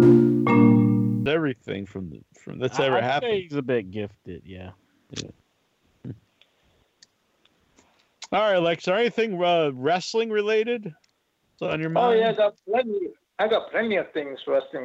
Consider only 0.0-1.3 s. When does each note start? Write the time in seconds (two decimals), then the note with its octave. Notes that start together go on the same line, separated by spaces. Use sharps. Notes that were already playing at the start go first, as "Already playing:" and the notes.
Already playing: C3 A#3 D4 F4
0.47 A#2 G3 A#3 D4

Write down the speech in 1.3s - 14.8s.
everything from the from that's ever I'd say happened. He's a bit gifted, yeah. All right, Lex, are anything uh, wrestling related? On your mind? Oh yeah, I got plenty. I got plenty of things wrestling